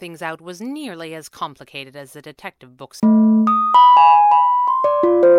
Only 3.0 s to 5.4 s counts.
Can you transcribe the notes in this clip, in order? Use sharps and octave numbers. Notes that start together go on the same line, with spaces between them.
A3
D#6
B5
G#5
B5
C6
D5
F4
C5